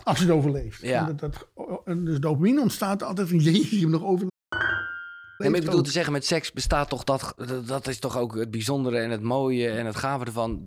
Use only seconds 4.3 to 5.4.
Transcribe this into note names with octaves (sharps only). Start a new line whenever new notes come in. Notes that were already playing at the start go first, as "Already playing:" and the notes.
F#6
G6
F6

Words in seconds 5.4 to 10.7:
Nee, maar ik bedoel ook. te zeggen, met seks bestaat toch dat, dat- dat is toch ook het bijzondere en het mooie en het gave ervan.